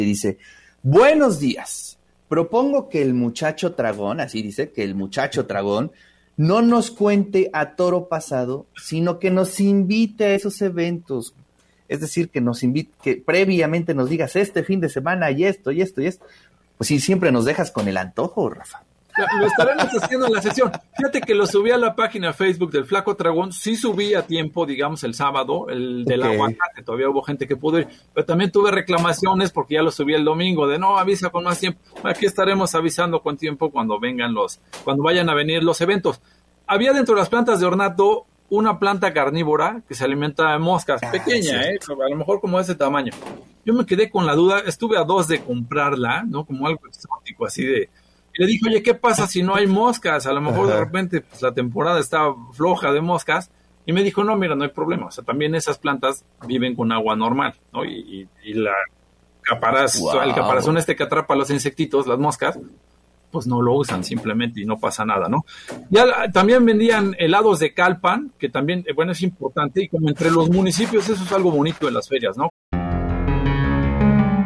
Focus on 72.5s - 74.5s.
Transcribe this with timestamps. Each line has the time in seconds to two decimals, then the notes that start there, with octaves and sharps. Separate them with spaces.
72.73 F2
72.91 F1
73.09 F1
73.28 C#3
73.46 C#3
73.64 C#2
73.83 C#2
74.01 G#3
74.19 G3